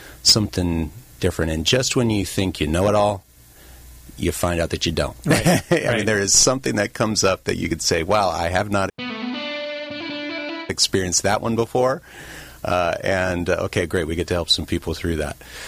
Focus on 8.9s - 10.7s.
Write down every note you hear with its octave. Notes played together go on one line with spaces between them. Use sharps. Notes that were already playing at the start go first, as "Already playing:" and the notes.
B3
A3
B3
D4
D4
E4
D4
E4
D4
E4